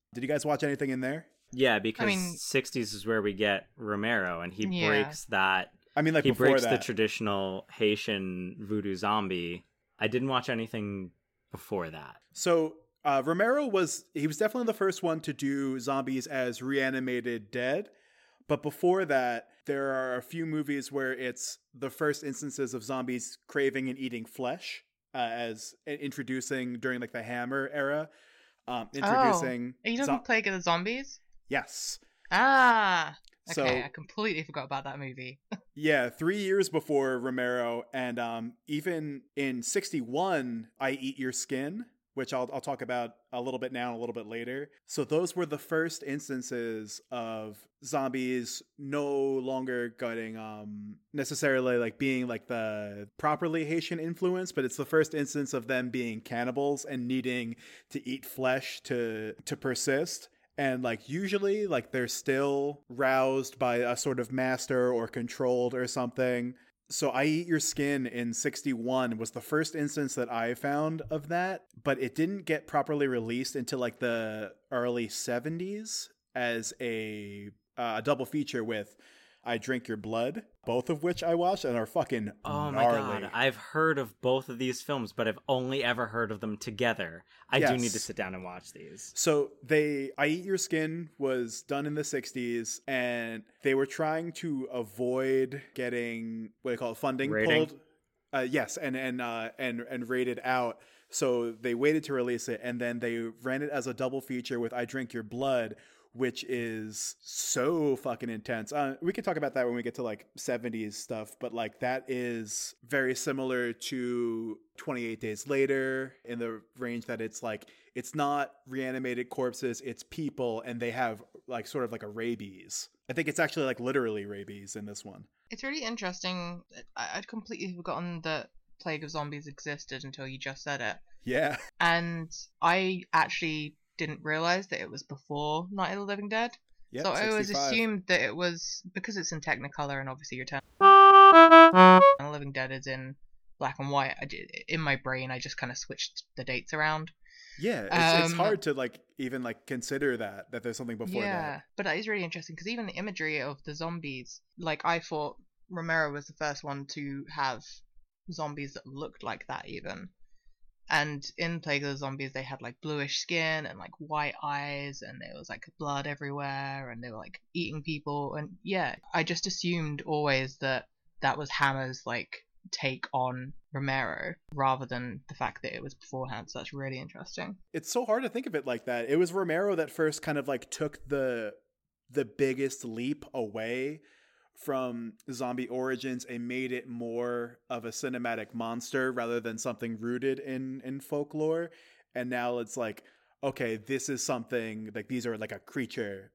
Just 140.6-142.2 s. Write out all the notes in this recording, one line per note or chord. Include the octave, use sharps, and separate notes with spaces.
G4
G4
E4
E4
F#3
C#5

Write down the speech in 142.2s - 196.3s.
of the Living Dead is in black and white. I did, in my brain, I just kind of switched the dates around. Yeah, it's, it's Um, hard to like even like consider that that there's something before yeah, that. but that is really interesting because even the imagery of the zombies, like I thought Romero was the first one to have zombies that looked like that even. And in Plague of the Zombies, they had like bluish skin and like white eyes, and there was like blood everywhere, and they were like eating people. And yeah, I just assumed always that that was Hammer's like take on Romero rather than the fact that it was beforehand. So that's really interesting. It's so hard to think of it like that. It was Romero that first kind of like took the the biggest leap away from zombie origins and made it more of a cinematic monster rather than something rooted in in folklore. And now it's like okay, this is something like these are like a creature.